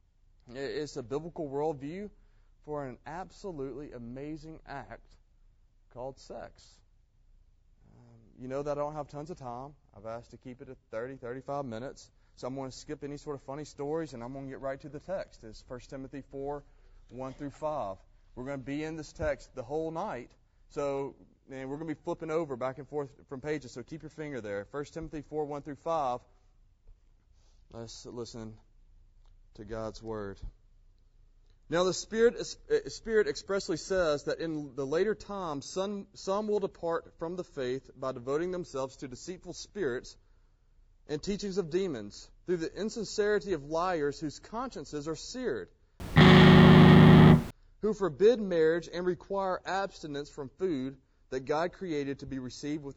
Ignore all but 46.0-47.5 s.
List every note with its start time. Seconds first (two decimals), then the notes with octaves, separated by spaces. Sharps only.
46.17 D#2 F#3